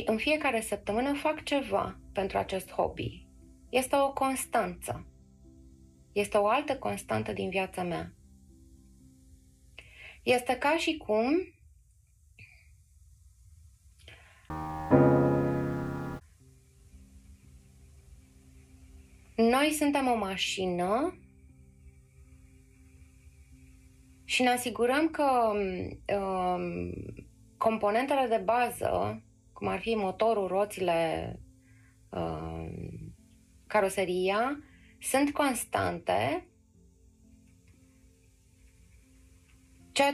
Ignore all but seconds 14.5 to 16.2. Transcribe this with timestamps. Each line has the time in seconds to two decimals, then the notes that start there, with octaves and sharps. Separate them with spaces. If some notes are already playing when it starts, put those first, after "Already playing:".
Already playing: D#2
14.90 F2 C#3 F3 G#3 B3